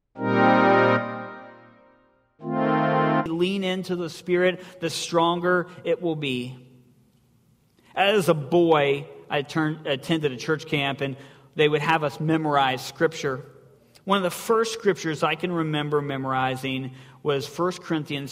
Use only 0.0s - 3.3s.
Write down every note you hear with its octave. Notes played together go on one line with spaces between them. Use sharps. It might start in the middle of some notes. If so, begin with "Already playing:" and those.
A#2 G3 C4 D#4 A#4
D#3 A3 C4 F4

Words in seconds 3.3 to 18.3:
lean into the Spirit, the stronger it will be. As a boy, I turned, attended a church camp and they would have us memorize scripture. One of the first scriptures I can remember memorizing was 1 Corinthians